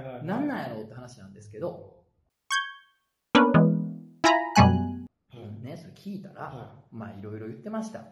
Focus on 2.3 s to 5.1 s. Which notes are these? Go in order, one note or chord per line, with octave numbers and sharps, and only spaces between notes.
C#6 G6 G#6
A#3 B3 C#4 D4 A#4 B4
E3 G#3 B3
E4 F4 G#5 A#5 B5
F#2 B2 G3 A3 G#5 F#6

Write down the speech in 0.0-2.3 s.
はい。なんなんやろうって話なんですけど、はい